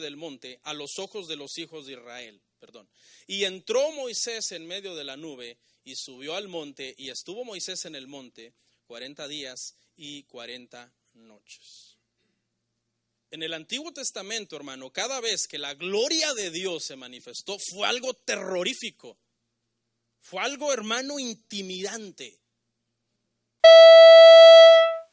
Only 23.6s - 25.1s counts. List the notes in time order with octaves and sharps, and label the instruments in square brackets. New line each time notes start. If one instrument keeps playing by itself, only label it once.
[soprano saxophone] E5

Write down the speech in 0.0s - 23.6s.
del monte, a los ojos de los hijos de Israel, perdón. Y entró Moisés en medio de la nube y subió al monte, y estuvo Moisés en el monte cuarenta días y cuarenta noches. En el Antiguo Testamento, hermano, cada vez que la gloria de Dios se manifestó, fue algo terrorífico. Fue algo, hermano, intimidante.